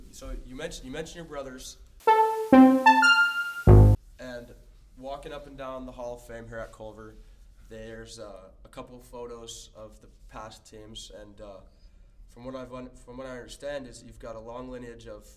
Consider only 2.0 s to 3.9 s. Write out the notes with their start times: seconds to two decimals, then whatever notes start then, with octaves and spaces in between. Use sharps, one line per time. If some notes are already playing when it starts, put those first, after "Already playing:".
2.07 A4
2.52 C4
2.86 A5
3.02 F6
3.67 G#1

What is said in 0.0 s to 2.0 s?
So you mentioned you mentioned your brothers,